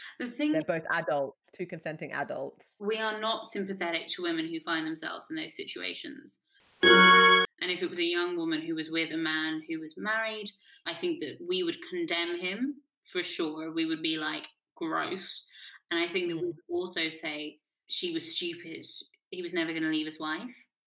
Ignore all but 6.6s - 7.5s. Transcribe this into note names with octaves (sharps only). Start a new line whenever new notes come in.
F#3 F#4 A#4 C#6 F#6 G#6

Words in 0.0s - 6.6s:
The thing they're both adults, two consenting adults. We are not sympathetic to women who find themselves in those situations.